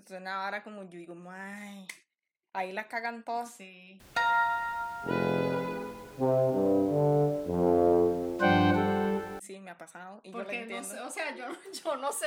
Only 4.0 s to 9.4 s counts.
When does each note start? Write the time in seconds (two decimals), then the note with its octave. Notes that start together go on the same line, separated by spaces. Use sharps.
4.16 F5 A#5
5.04 F1 G#4 B4
6.19 C3
6.52 G2
6.90 D3
7.48 F2
8.41 G2 F3 D4 C5 F#5 G5
8.76 G3 A4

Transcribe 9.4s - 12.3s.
Sí, me ha pasado. Y Porque yo o sea, yo, yo no sé.